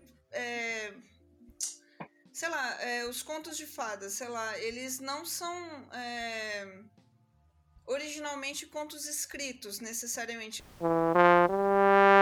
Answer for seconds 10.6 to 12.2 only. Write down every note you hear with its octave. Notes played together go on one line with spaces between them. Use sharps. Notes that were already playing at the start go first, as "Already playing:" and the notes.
E3
F3
G3